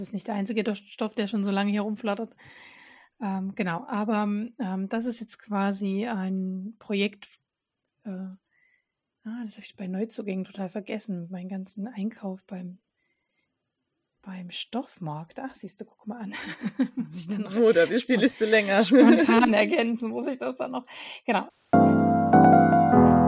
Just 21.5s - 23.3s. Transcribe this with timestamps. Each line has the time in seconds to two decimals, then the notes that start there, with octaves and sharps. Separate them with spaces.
21.73 G2 E3 A3 C4 F5
22.33 G2 E3 A3 C4 F#5
22.44 F#5
22.53 F5
22.72 F5
22.92 E2 B2 G#3 B3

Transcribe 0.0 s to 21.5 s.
ist nicht der einzige Stoff, der schon so lange hier rumflattert. Ähm, genau, aber ähm, das ist jetzt quasi ein Projekt, äh, ah, das habe ich bei Neuzugängen total vergessen, meinen ganzen Einkauf beim beim Stoffmarkt, ach, siehst du, guck mal an. muss ich dann noch oh, da ist die Liste länger. Spontan ergänzen muss ich das dann noch. Genau.